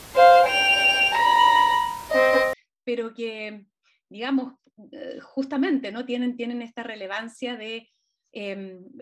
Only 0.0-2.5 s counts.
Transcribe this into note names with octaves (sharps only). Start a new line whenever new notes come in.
C5 F5
G5 F7
A#5 B5
C4 D#5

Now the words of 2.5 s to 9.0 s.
pero que, digamos, eh, justamente ¿no? tienen, tienen esta relevancia de em,